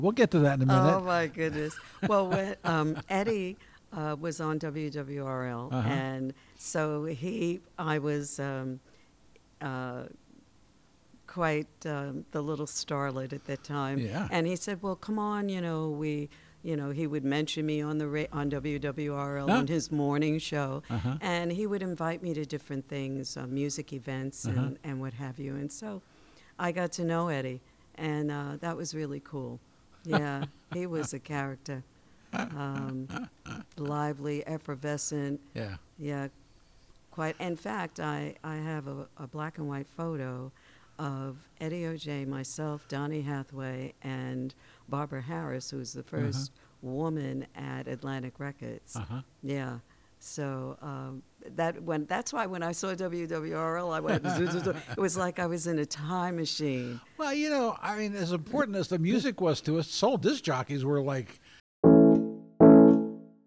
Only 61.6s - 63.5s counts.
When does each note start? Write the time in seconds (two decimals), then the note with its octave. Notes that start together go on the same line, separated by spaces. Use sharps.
61.84 E3 A3 C#4
62.60 E3 A3 C#4